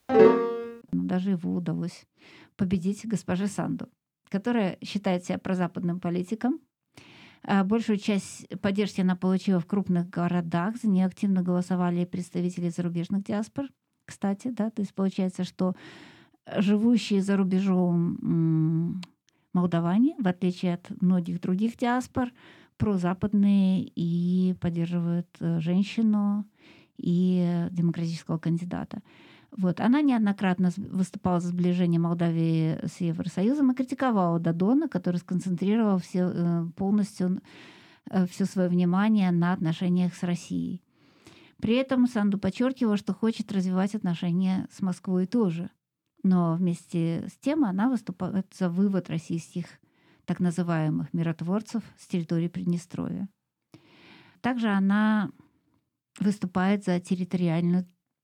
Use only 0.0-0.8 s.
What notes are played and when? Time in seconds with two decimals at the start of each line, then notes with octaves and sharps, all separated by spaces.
0.09 C4
0.14 A3
0.19 F#3
0.24 A#3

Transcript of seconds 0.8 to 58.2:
Даже его удалось победить госпоже Санду, которая считает себя прозападным политиком, большую часть поддержки она получила в крупных городах. За нее активно голосовали представители зарубежных диаспор. Кстати, да, то есть получается, что живущие за рубежом молдаване, в отличие от многих других диаспор, прозападные и поддерживают э, женщину и демократического кандидата. Вот. Она неоднократно выступала за сближение Молдавии с Евросоюзом и критиковала Дадона, который сконцентрировал все, э, полностью э, все свое внимание на отношениях с Россией. При этом Санду подчеркивала, что хочет развивать отношения с Москвой тоже. но вместе с тем она выступает за вывод российских так называемых миротворцев с территории Приднестровья. Также она выступает за территориальную